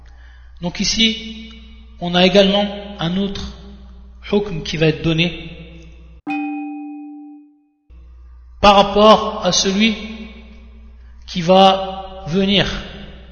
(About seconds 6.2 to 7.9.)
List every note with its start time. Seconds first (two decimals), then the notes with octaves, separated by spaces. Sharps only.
6.27 D4 G5 D#7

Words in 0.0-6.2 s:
Donc ici, on a également un autre hukm qui va être donné